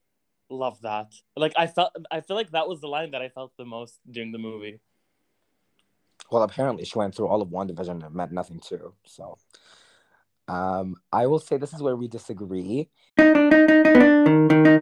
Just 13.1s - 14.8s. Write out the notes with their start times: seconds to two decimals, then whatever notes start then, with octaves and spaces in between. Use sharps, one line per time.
13.19 D#4
13.35 D4
13.51 D#4
13.68 D#4
13.85 D#4
13.95 B3
14.00 D4
14.26 D#3
14.50 D#3
14.65 D#4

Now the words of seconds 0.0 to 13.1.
love that. Like I felt, I feel like that was the line that I felt the most during the movie. Well, apparently she went through all of WandaVision and it meant nothing too. So, um, I will say this is where we disagree.